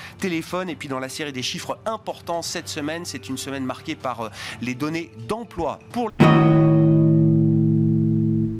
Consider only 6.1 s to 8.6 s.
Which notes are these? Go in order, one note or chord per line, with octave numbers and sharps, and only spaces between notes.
A2 D#3 E4 F#4 C#5 D#5